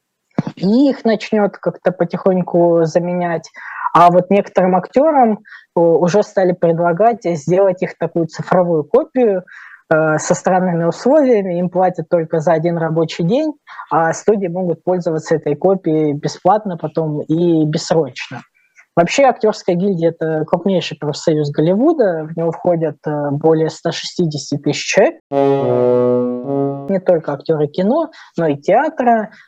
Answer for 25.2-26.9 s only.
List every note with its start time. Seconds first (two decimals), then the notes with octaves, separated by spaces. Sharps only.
25.32 C#3
25.60 B2
26.44 C#3